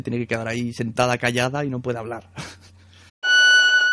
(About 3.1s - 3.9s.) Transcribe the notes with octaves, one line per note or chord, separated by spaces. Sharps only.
F#6